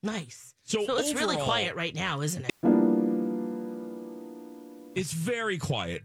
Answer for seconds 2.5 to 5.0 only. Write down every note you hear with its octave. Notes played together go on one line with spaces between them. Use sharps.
E3 F3 G3 A#3 B3 D4